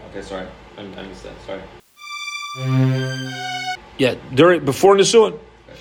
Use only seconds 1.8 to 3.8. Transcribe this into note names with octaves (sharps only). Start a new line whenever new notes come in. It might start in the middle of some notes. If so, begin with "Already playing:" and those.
D6
C3
G6
F#5